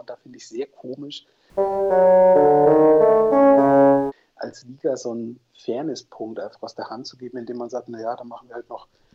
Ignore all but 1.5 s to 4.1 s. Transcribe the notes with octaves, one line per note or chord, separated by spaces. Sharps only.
G3
F#3
D3
D#3
A3
C#4
C#3